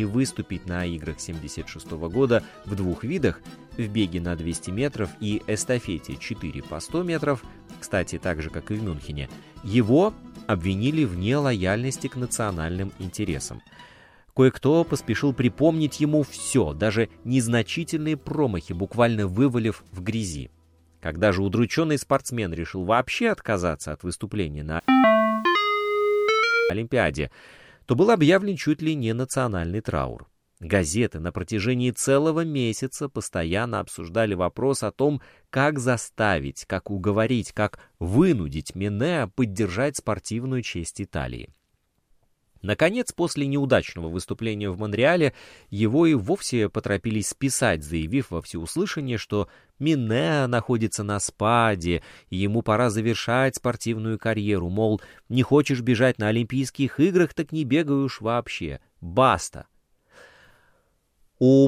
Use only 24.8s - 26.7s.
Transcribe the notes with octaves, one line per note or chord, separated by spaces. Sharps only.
C4
A3
F4
G#4
A4
A#4